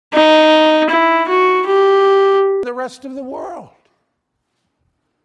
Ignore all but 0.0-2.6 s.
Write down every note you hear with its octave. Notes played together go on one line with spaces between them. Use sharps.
D#4
E4
F#4
G4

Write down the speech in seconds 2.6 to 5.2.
the rest of the world.